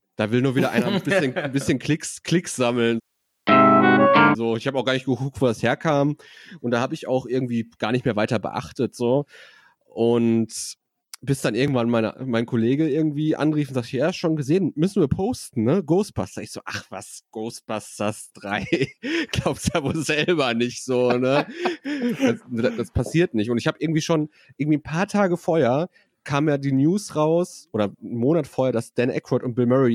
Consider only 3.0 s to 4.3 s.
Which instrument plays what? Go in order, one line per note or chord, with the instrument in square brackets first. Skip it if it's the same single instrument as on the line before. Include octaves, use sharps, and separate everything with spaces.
[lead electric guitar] G#2 C3 [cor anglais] E5
[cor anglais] F#4
C#5
[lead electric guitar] G#2 D3 [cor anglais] A#3